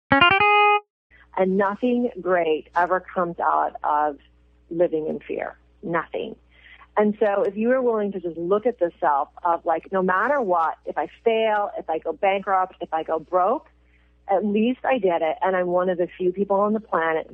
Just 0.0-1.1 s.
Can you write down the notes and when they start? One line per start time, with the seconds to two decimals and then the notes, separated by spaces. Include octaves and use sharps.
0.12 C#4
0.21 F4
0.31 G4
0.40 G#4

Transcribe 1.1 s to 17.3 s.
And nothing great ever comes out of living in fear. Nothing. And so if you are willing to just look at the self of like, no matter what, if I fail, if I go bankrupt, if I go broke, at least I did it and I'm one of the few people on the planet